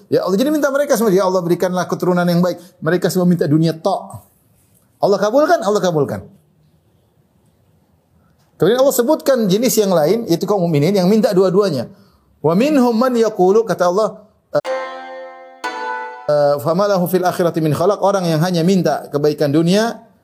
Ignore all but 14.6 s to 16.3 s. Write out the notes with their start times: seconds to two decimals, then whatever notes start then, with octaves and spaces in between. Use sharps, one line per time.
14.65 F3 C4
15.64 B3 A4 B4